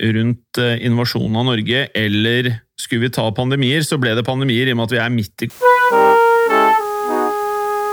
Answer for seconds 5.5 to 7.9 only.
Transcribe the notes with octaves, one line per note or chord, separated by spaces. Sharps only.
B4
G3 C4 D#4 G4 A#4
G#3 C#4 E4 G4 A4
G#4
B3 D#4 F#4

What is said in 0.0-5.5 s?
rundt eh, invasjonen av Norge, eller skulle vi ta pandemier, så ble det pandemier i og med at vi er midt i